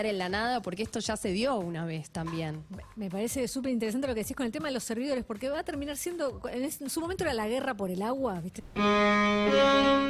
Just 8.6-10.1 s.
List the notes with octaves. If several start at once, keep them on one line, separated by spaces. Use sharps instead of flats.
G#3
C#4